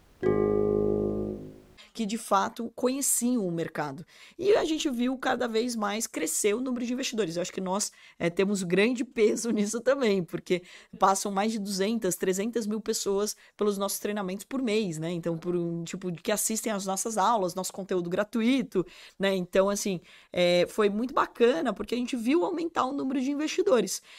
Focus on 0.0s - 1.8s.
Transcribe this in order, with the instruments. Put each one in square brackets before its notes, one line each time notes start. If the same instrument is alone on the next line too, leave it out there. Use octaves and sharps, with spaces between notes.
[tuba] G#1 [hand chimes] F#4 G#4